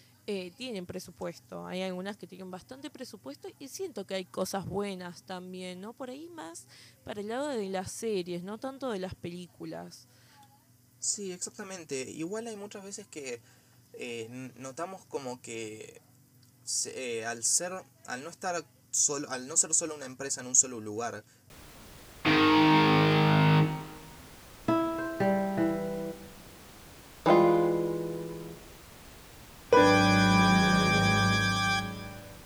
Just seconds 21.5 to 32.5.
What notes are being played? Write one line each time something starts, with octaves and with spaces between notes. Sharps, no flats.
G#2 D#3
E4
C5
G3
E3
E3 G3 G#3 F4
G#1 F#3 G#3 D4 B4 G5 D6 G#6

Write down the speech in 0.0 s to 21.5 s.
eh, tienen presupuesto. Hay algunas que tienen bastante presupuesto y siento que hay cosas buenas también, ¿no? Por ahí más para el lado de las series, no tanto de las películas. Sí, exactamente. Igual hay muchas veces que eh, notamos como que eh, al ser, al no estar solo, al no ser solo una empresa en un solo lugar,